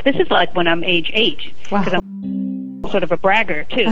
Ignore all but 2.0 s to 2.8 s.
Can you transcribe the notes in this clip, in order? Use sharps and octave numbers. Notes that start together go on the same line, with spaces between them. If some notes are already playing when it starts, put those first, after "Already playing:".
Already playing: G3
C3 G3 C4